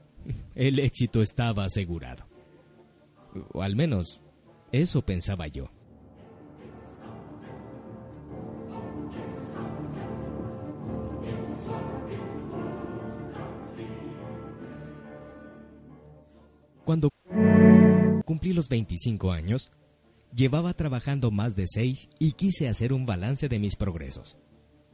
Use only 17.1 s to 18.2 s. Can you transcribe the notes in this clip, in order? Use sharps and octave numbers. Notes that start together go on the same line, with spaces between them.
G2 D#3 F#3 A3